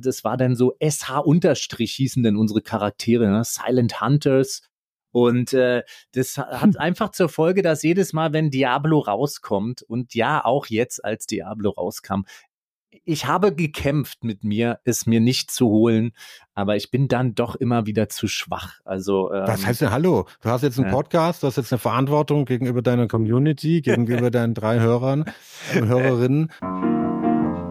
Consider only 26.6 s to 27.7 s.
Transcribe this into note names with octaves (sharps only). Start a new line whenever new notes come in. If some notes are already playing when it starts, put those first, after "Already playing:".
F#2
D#3 A#3 F4
F#2
D#3 A#3 F4
F2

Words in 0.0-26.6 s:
Das war dann so SH-Unterstrich hießen denn unsere Charaktere, ne? Silent Hunters. Und äh, das ha- hat einfach zur Folge, dass jedes Mal, wenn Diablo rauskommt, und ja, auch jetzt, als Diablo rauskam, ich habe gekämpft mit mir, es mir nicht zu holen, aber ich bin dann doch immer wieder zu schwach. Also ähm, Was heißt denn, hallo, du hast jetzt einen. Podcast, du hast jetzt eine Verantwortung gegenüber deiner Community, gegenüber deinen drei Hörern und Hörerinnen.